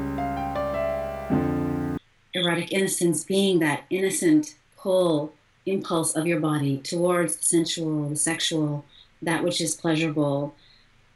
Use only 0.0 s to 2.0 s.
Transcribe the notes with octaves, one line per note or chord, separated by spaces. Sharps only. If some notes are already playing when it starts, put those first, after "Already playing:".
Already playing: C#2 C#3 G3 C#4
F5
G5
D5
E5
F2 D3 F3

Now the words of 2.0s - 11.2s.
Erotic innocence being that innocent pull impulse of your body towards the sensual, the sexual, that which is pleasurable,